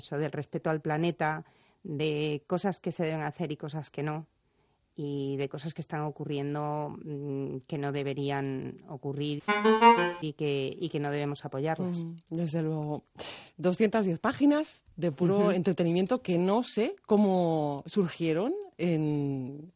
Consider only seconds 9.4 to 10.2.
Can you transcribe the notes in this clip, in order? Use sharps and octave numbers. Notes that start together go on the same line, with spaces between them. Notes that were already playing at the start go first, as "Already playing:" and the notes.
G#3
A3
A#3
F3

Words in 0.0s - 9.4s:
eso, del respeto al planeta, de cosas que se deben hacer y cosas que no, y de cosas que están ocurriendo mm, que no deberían ocurrir